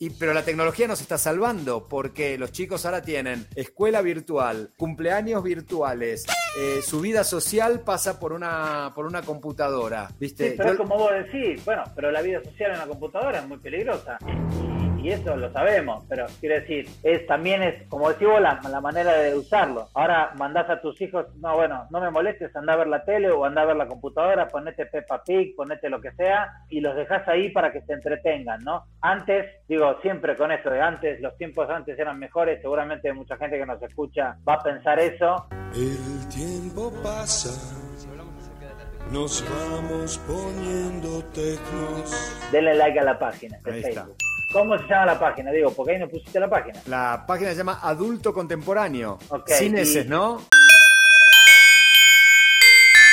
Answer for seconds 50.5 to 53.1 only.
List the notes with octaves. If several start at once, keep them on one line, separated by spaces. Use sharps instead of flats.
G6
D#7
G7
C#7
G7
C7
A6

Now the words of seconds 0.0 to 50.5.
Y, pero la tecnología nos está salvando, porque los chicos ahora tienen escuela virtual, cumpleaños virtuales, eh, su vida social pasa por una, por una computadora. ¿Viste? Sí, pero Yo- como vos decís, bueno, pero la vida social en la computadora es muy peligrosa. Y, eso lo sabemos, pero quiero decir, es también es, como decís vos, la, la manera de usarlo. Ahora mandás a tus hijos, no, bueno, no me molestes, anda a ver la tele o anda a ver la computadora, ponete Peppa Pig, ponete lo que sea, y los dejás ahí para que se entretengan, ¿no? Antes, digo, siempre con esto de antes, los tiempos antes eran mejores, seguramente mucha gente que nos escucha va a pensar eso, El tiempo pasa, nos vamos poniendo tecnos. denle like a la página de Ahí está. ¿Cómo se llama la página? Digo, porque ahí no pusiste la página. La página se llama Adulto Contemporáneo. Ok, Sin S, ¿no?